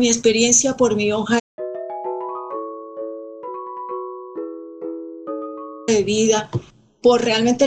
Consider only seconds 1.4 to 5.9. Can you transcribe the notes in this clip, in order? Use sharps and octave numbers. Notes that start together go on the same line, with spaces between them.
F#4 B4 D#5
E5
G#5
F#4 B4 A5
B5
C#6
D#6
E4 A4 C#5 C#6
E4 A4 C#5
F#4 B4 B5
C#6
B5
B5
F#4 B4 C#6
E4 G#4 B4
E4 G#4 B4
D#4 A4 C#5 D#6
D#6
C#6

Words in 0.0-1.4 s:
mi experiencia, por mi hoja